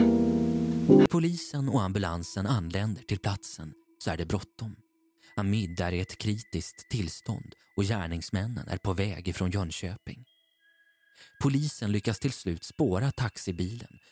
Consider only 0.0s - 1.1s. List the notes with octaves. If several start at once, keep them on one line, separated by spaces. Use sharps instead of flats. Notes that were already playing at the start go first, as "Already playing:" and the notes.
Already playing: E2 E3 G3 A#3
D3 G3 C4 F4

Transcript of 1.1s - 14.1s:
polisen och ambulansen anländer till platsen så är det bråttom. Hamid är i ett kritiskt tillstånd och gärningsmännen är på väg ifrån Jönköping. Polisen lyckas till slut spåra taxibilen